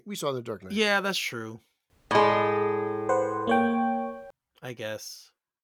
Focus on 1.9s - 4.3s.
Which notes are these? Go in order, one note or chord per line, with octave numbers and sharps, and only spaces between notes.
A2 G#3
B4 C5 F#5
A#3 C#5 G5